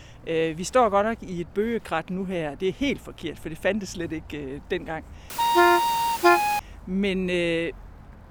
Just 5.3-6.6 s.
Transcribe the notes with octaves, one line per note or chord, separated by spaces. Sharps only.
A#5
F4
F4 G#5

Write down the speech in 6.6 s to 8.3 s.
Men øh,